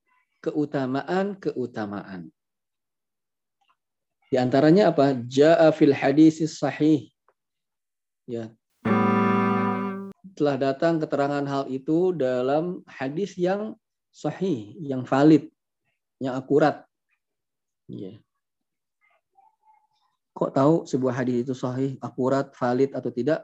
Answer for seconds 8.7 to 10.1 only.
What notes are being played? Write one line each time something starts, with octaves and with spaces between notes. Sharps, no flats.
A2 G3 B3